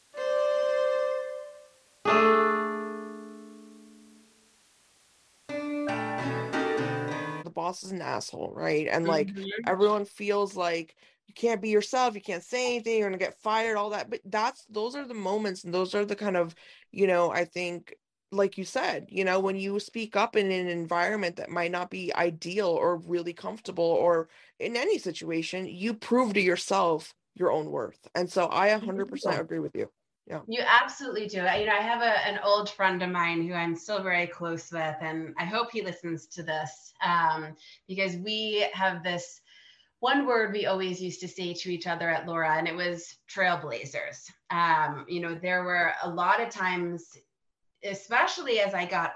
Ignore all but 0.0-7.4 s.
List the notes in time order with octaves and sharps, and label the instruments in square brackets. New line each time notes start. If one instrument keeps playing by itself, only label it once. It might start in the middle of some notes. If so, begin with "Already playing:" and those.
[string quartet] C5 [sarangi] D5
[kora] A3 D4 G#4
[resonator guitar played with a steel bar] D4
A#2 G3 A3 G5
B2 E3 A3 C#4
A#3 C#4 D#4 F#4 G4 A4
B2 D3 C4
D#3 B3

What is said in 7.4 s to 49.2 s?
the boss is an asshole right and like mm-hmm. everyone feels like you can't be yourself you can't say anything you're gonna get fired all that but that's those are the moments and those are the kind of you know i think like you said, you know, when you speak up in an environment that might not be ideal or really comfortable or in any situation, you prove to yourself your own worth. And so I 100% agree with you. Yeah. You absolutely do. You know, I have a, an old friend of mine who I'm still very close with, and I hope he listens to this um, because we have this one word we always used to say to each other at Laura, and it was trailblazers. Um, you know, there were a lot of times, especially as I got